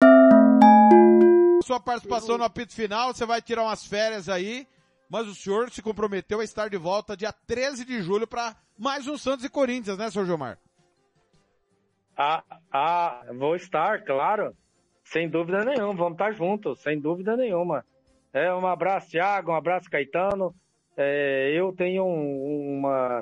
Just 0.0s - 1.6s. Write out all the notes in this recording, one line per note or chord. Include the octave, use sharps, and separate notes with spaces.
C4 E5
A3
A3 G#5
F4
F4